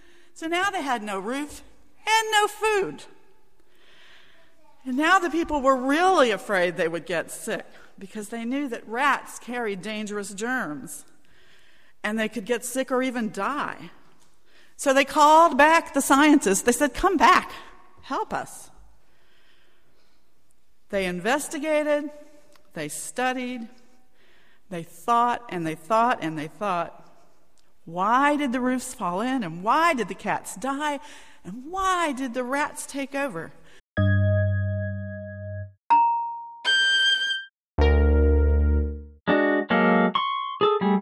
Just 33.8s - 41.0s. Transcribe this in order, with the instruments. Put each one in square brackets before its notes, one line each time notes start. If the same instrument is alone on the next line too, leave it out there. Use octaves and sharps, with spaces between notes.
[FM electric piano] G2 D#5 G#6
[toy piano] A#5
[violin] G6
[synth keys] D2 A#4
[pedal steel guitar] G#3 D4 F#4
F#3 G#3 A#3 A4 F5
C6 C#6
G#4 A4
G3 A3 G#4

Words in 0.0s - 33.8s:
So now they had no roof and no food. And now the people were really afraid they would get sick because they knew that rats carried dangerous germs and they could get sick or even die. So they called back the scientists. They said, Come back, help us. They investigated, they studied, they thought and they thought and they thought. Why did the roofs fall in? And why did the cats die? And why did the rats take over?